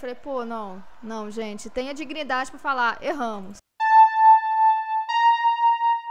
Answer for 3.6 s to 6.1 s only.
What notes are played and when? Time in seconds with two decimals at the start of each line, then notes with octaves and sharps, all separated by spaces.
3.80 A5
5.09 A#5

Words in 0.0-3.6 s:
Falei, pô, não, não, gente, tenha dignidade para falar, erramos.